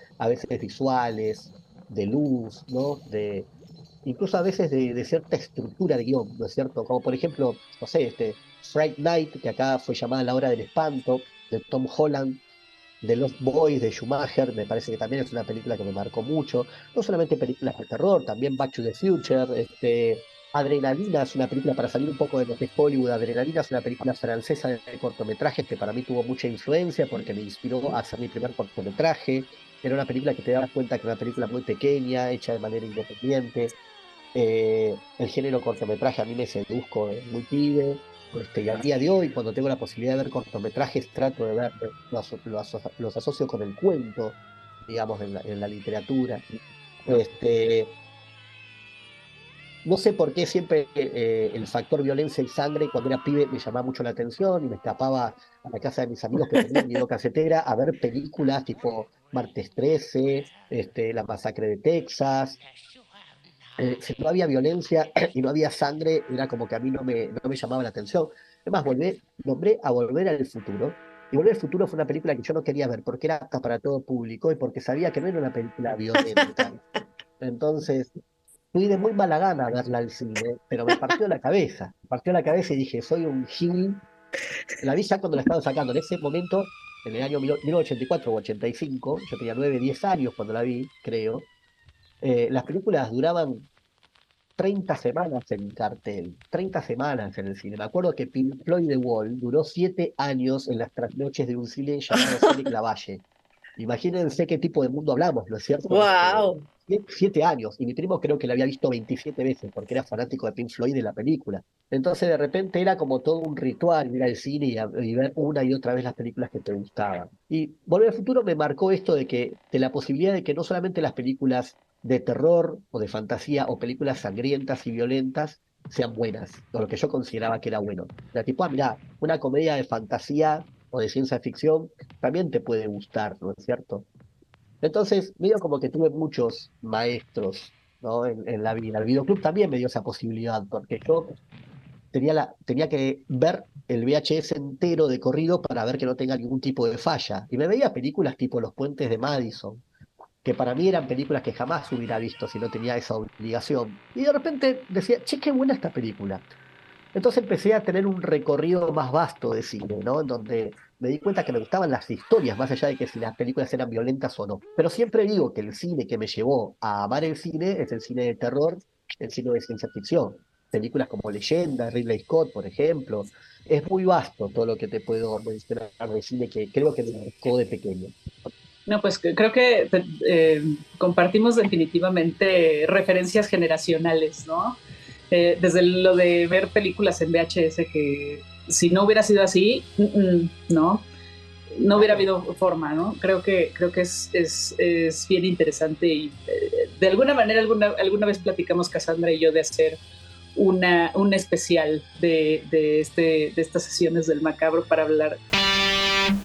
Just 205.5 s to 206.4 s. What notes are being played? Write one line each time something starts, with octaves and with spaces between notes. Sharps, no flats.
G3 D5